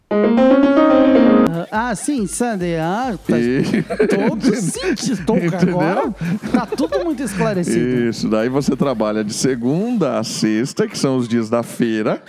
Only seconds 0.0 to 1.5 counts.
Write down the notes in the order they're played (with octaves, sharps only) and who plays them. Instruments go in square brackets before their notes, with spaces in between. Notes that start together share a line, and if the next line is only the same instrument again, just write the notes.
[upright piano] G#3
A#3
C4
C#4
C#4
D#4
C4
C4
A#3
G#3